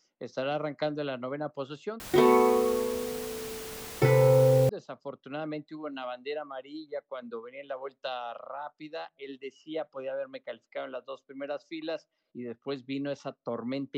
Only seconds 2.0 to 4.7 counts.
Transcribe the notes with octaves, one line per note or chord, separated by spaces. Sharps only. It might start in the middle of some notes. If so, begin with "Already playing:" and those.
A3 B3 F#4
C3 A4 B4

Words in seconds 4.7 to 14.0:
Desafortunadamente hubo una bandera amarilla cuando venía en la vuelta rápida. Él decía podía haberme calificado en las dos primeras filas y después vino esa tormenta